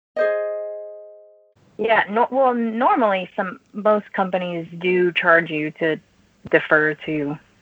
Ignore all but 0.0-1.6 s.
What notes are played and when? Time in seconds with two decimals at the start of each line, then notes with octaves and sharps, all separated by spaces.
0.16 G#4 C5 D#5